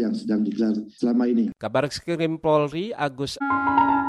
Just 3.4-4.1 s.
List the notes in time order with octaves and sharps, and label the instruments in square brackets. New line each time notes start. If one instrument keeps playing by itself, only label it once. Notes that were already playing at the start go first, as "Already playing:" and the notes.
Already playing: [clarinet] C#4
[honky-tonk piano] C6
B5
A#5
[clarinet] C#4 [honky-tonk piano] A5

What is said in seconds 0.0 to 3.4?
yang sedang digelar selama ini. Kabar Bareskrim Polri Agus